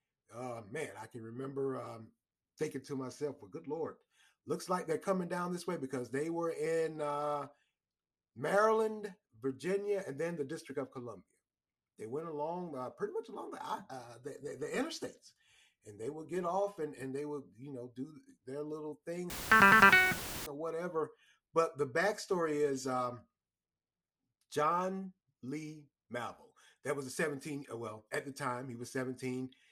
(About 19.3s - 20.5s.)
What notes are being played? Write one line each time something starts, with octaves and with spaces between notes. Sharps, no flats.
A3
G3
A3
G3
F#4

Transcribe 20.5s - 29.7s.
or whatever. But the backstory is um, John Lee Malvo. That was a 17, well, at the time, he was 17